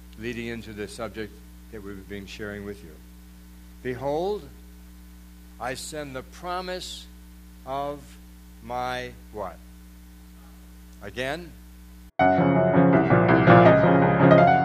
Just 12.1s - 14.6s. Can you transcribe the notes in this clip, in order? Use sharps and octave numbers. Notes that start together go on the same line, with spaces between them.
F#2 F#5
C#3 F3
F#2
C#3 F3
C2
A#2 F3
C2
A#2 F3
C#2 D#5
C#3 F3
C#2
C#3 F3
D#5
F#2 F5
F#5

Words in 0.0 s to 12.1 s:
leading into the subject that we've been sharing with you. Behold, I send the promise of my what? Again?